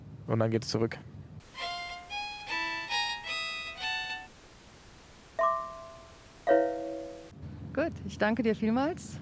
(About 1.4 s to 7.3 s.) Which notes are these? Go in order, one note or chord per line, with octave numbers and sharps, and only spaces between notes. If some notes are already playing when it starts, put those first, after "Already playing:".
F5 C6
G#5
E4 A5
G#5 A#5
E5 D#6
F#5 A5
E5 C6 D6
E4 B4 C#5 E5 F5